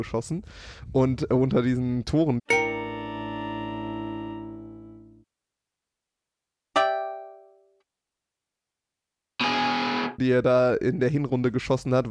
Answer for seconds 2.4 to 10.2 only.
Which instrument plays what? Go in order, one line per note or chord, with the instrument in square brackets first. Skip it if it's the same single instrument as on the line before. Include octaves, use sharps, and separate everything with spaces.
[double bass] A1 E4 [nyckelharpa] D4 A#5 [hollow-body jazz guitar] A#4 G5 [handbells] C#7
[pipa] G4 D5 E5 G5
[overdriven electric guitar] B2 G#4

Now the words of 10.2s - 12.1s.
die er da in der Hinrunde geschossen hat,